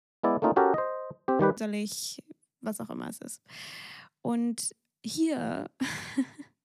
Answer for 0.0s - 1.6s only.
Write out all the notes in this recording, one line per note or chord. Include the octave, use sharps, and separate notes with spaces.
G#3 B3 E4 D5
A3 A#3 C#4 D#4 F4
C#4 F#4 G4 A4 A#4
C5 D#5
C4 G4
D#3 G3 G4 B4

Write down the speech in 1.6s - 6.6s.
Soll ich, was auch immer es ist. Und hier